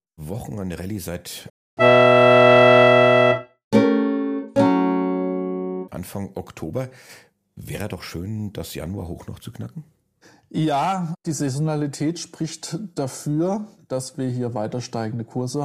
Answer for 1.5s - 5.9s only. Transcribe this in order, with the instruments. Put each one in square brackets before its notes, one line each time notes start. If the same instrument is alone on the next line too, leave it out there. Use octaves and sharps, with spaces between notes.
[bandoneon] B2 E5
[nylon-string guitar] A3 C#4 G4 A#4
F#3 A3 C#4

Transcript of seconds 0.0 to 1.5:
Wochen eine Rallye seit